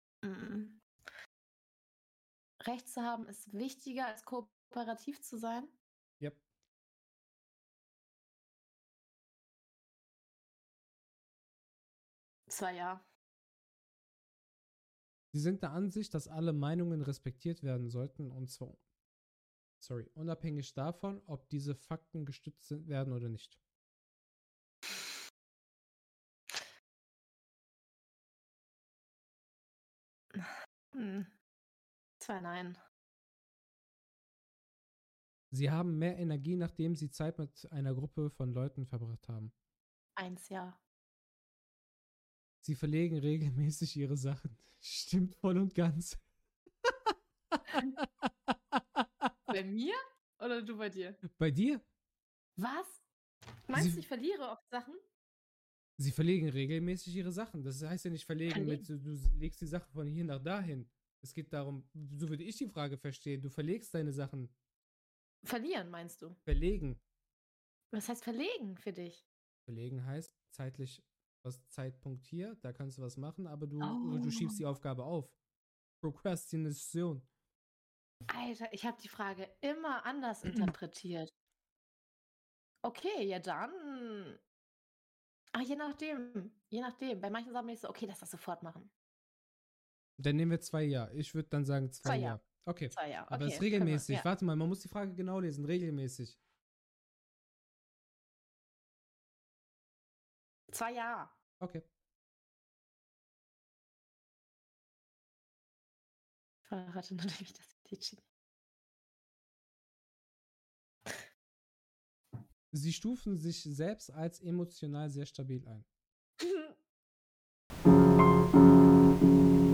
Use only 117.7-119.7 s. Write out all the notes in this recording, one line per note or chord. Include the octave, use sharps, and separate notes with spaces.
F#2 C#3 F3
C6
F#2 C#3 F3
F#2 C#3 F3